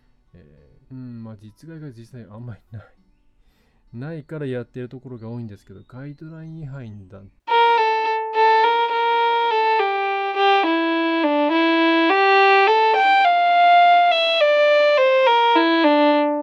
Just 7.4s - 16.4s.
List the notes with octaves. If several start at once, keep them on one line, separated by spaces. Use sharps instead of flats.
A#4
A4
A4
A#4
A#4
A4
G4
G4
E4
D4
E4
G4
A4
G5
F5
E5
D5
C5
A#4
E4
D4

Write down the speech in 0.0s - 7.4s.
えー、うん、まあ実害が実際あんまりない。ないからやってるところが多いんですけど、ガイドライン違反だ